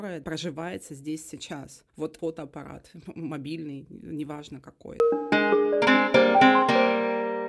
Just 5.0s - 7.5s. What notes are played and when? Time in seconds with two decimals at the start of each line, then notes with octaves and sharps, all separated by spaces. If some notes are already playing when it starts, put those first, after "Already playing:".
Already playing: A#4
5.12 D4
5.32 G#3 D4
5.52 G#4
5.73 D5
5.82 A#3
5.87 G#3 C4
5.94 D4
6.14 G3 A#3 C5
6.35 G5
6.41 G#3 C4
6.55 C6
6.68 G3 A#3
6.75 C5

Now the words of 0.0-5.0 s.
проживается здесь сейчас. Вот фотоаппарат, мобильный, неважно какой.